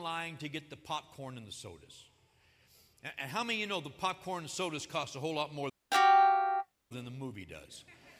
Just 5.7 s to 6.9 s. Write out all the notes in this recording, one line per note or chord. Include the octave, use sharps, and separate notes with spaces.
F#4 G4 F5 G5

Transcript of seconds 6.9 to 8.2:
than the movie does?